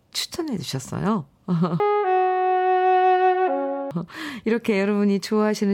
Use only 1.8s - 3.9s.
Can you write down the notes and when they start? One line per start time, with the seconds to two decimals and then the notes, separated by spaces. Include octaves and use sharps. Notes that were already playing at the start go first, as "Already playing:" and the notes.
Already playing: G#4
2.04 F#4
3.48 C#4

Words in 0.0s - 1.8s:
추천해 주셨어요.